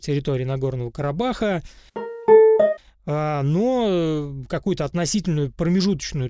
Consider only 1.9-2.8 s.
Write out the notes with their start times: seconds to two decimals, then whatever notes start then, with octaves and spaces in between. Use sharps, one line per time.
1.96 A#4
2.28 A4
2.59 D#5